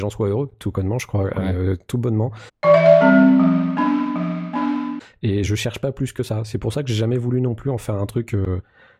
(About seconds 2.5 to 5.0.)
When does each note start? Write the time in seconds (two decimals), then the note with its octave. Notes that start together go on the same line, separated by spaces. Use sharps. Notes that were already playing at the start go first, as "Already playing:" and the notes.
2.63 E3 D5
2.74 E5
2.86 D5
3.01 G3 C4
3.39 F3
3.77 B3 D4
4.16 F3
4.53 B3 D4